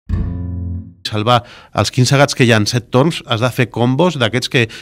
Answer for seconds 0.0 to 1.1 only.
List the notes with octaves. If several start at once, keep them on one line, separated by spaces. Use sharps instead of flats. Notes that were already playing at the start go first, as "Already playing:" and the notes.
F2 A2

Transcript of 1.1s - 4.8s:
salvar els 15 gats que hi ha en set torns has de fer combos d'aquests que,